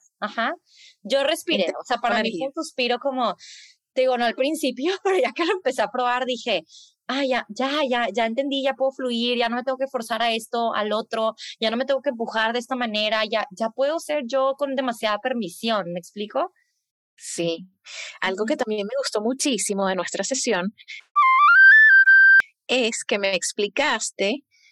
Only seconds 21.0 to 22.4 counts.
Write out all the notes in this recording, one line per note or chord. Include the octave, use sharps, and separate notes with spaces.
D6
C6
D6
F6
G6
A6
G6
G6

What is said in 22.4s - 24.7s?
es que me explicaste